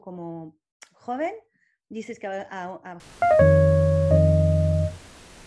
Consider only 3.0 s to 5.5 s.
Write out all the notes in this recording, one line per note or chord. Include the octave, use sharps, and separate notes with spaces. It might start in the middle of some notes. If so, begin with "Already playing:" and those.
F5
D#5
F2 D#3 C#5
F2 D#3 D#5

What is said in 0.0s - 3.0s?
como joven. Dices que a